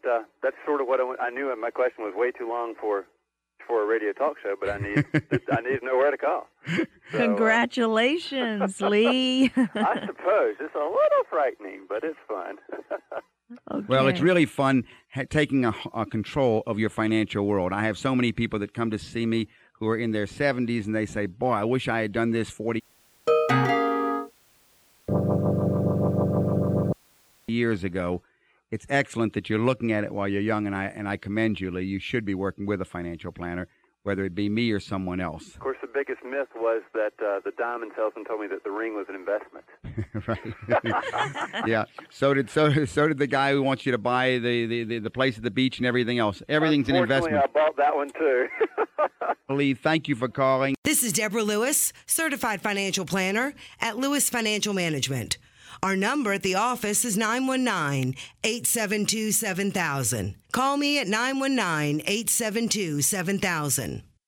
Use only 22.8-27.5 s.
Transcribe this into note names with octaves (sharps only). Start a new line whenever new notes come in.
A#4 D#5
C3 A#3 G#4 F#5
A#3 C#4 G4 G#4 F5
G2 B2 D3 E3 F3 G3